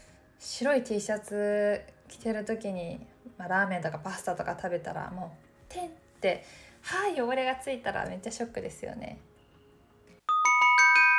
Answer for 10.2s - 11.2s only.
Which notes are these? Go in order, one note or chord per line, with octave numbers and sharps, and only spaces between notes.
D#6
B5 C#7
B5 C#7
G6 C#7
G6 D#7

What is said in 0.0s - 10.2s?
白い T シャツ着てる時に、まあ、ラーメンとかパスタとか食べたらもうてんって歯汚れがついたらめっちゃショックですよね。